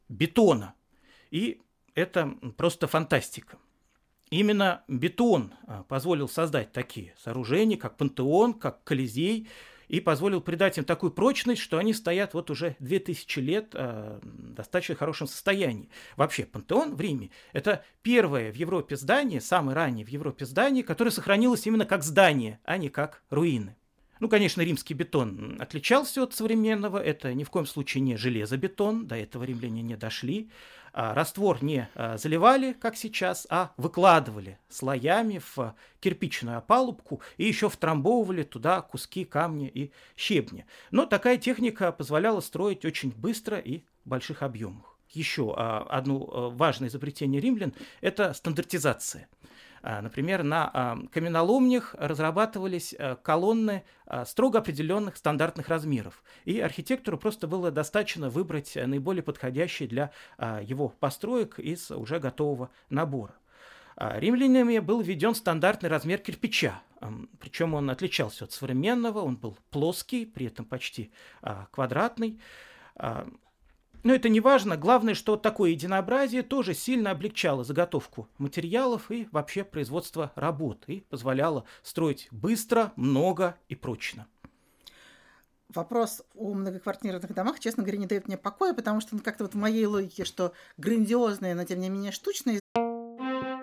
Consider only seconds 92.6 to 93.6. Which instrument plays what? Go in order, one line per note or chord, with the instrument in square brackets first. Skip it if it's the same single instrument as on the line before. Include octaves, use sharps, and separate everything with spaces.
[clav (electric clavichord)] A#3
[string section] C4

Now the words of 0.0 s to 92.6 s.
бетона. И это просто фантастика. Именно бетон позволил создать такие сооружения, как Пантеон, как Колизей, и позволил придать им такую прочность, что они стоят вот уже 2000 лет э, в достаточно хорошем состоянии. Вообще, пантеон в Риме– это первое в Европе здание, самое раннее в Европе здание, которое сохранилось именно как здание, а не как руины. Ну, конечно, римский бетон отличался от современного. Это ни в коем случае не железобетон, до этого римляне не дошли. А раствор не а, заливали, как сейчас, а выкладывали слоями в кирпичную опалубку и еще втрамбовывали туда куски камня и щебня. Но такая техника позволяла строить очень быстро и в больших объемах. Еще а, одно важное изобретение римлян– это стандартизация– а, например, на а, каменоломнях разрабатывались а, колонны строго определенных стандартных размеров, и архитектору просто было достаточно выбрать наиболее подходящий для его построек из уже готового набора. Римлянами был введен стандартный размер кирпича, причем он отличался от современного, он был плоский, при этом почти квадратный. Но это не важно. Главное, что такое единообразие тоже сильно облегчало заготовку материалов и вообще производство работ и позволяло строить быстро, много и прочно. Вопрос о многоквартирных домах, честно говоря, не дает мне покоя, потому что ну, как-то вот в моей логике, что грандиозные, но тем не менее штучные